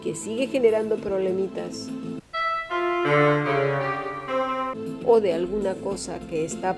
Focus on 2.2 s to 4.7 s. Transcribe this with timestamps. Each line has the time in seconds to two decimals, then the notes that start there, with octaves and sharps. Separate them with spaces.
2.34 E5
2.70 F4
3.05 D3
3.46 C#3
3.80 G4
4.29 C4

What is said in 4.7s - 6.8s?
o de alguna cosa que está